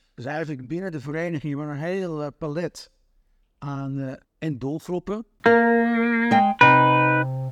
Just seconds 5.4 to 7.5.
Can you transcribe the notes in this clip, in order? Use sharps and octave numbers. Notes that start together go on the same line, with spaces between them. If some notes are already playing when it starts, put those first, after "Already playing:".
A#3 A#4
G#3 G5
C3 D#4 B4